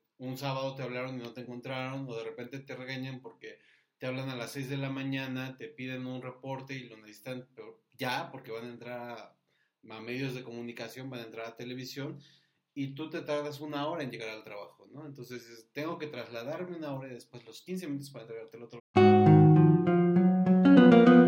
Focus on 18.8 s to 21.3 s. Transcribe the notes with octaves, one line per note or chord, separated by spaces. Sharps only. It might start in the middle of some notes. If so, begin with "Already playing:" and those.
G#2 F#4
D#3
F3
F3
F#3
F#3
C#4
F3 B3
A#3
F3 B3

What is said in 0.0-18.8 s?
un sábado te hablaron y no te encontraron, o de repente te regañan porque te hablan a las 6 de la mañana, te piden un reporte y lo necesitan ya porque van a entrar a, medios de comunicación, van a entrar a televisión y tú te tardas una hora en llegar al trabajo, ¿no? Entonces tengo que trasladarme una hora y después los 15 minutos para entregarte el otro,